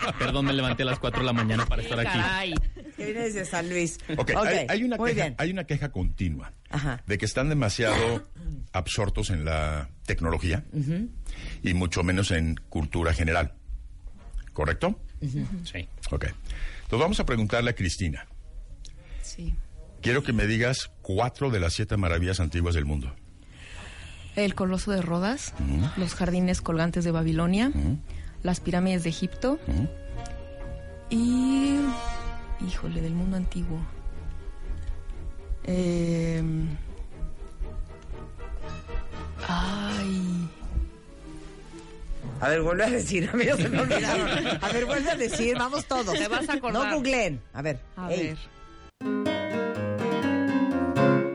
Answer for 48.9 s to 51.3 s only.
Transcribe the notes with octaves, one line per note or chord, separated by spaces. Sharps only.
G#3 C4
G2 D#4
G3 A#3
G#2
D#3 G3 A#3
D#4
G2 C#4
G3 C4
F2
C#3 F3 G#3 C4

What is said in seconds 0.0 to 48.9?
perdón, me levanté a las 4 de la mañana para estar aquí. Caray. Viene desde San Luis. Ok, hay, hay una muy queja, bien. hay una queja continua Ajá. de que están demasiado absortos en la tecnología y mucho menos en cultura general. ¿Correcto? Sí. Ok. Entonces vamos a preguntarle a Cristina. Sí. Quiero que me digas cuatro de las siete maravillas antiguas del mundo. El Coloso de Rodas, los jardines colgantes de Babilonia, las pirámides de Egipto y... Híjole, del mundo antiguo. Eh, ay... A ver, vuelve a decir. A mí ya se me olvidaron. A ver, vuelve a decir. Vamos todos. Te vas a acordar. No googleen. A ver. A ey, ver.